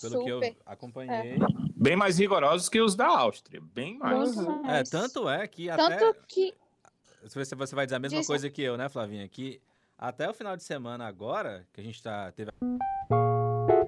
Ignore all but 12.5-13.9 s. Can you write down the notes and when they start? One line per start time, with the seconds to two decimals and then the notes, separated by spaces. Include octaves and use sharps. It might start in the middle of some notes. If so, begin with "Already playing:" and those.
12.62 B3
12.81 G5
13.10 A#2 G#4 F5 C#6
13.68 F4 F#4 G#4 A4 E5 F#5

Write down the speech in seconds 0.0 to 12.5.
pelo que eu Super. acompanhei. Bem mais rigorosos que os da Áustria. Bem mais. Uhum. É, tanto é que Tanto até... que. Você, você vai dizer a mesma Diz- coisa que eu, né, Flavinha? Que até o final de semana agora, que a gente tá, teve